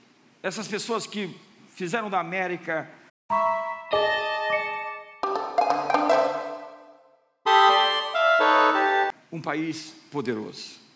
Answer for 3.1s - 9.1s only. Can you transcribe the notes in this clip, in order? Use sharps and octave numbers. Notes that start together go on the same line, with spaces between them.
E5 A#5 B5 C#6
G#4 D#5 A5 D6
D6 C#7
G4
A4
F5 G#5
D3
D4 G5
D3 C5 E5
G4 A4 A5 B5 C6 D#6
D5 C6
E5 F5
D#4 A4 B4 C#5
G4 A5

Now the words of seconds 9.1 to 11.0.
um país poderoso.